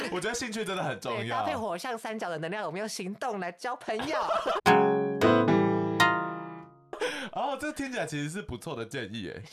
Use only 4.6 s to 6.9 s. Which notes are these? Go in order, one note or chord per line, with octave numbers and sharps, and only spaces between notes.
C#3 F#3 G#3 G5 G#6
A2 B3 E4 C5
E3 G3
F4 D#5 A#5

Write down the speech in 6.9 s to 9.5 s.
哦，这听起来其实是不错的建议诶。